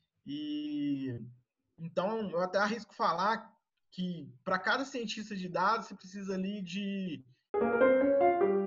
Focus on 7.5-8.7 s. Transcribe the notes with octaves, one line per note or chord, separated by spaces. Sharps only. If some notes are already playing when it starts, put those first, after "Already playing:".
G#4
A#3 A#4
A#4
C4 C5
C#4 C#5
F4 F5
G3 G4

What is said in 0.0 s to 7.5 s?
E então, eu até arrisco falar que para cada cientista de dados, você precisa ali de,